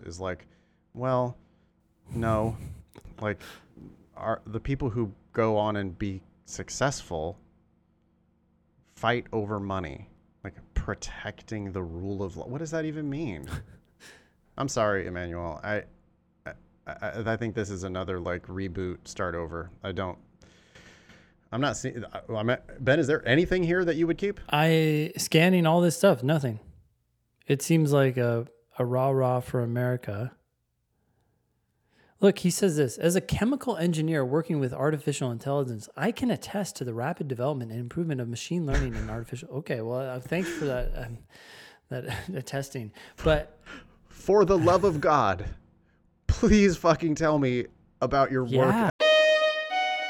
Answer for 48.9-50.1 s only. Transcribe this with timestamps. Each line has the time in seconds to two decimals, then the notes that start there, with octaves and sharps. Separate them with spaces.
49.00 D#5
49.72 F#5